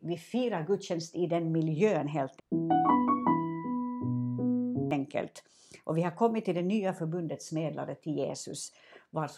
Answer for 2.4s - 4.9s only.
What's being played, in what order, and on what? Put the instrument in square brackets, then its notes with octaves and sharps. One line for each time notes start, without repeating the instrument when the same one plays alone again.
[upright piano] E3
F#5
C#6
B3 B5
C#6
E3 B5
B3
B2
B3
C#3